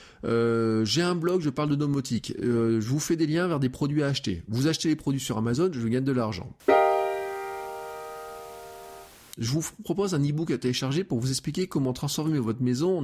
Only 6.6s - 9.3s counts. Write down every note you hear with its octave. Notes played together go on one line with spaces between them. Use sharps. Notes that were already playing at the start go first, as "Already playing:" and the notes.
G4 A#4 D#5 F5 G5